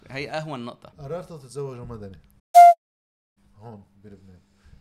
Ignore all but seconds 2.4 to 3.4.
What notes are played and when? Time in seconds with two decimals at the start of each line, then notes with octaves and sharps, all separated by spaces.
2.55 F5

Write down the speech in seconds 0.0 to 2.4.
هي أهون نقطة. قررتوا تتزوجوا مدني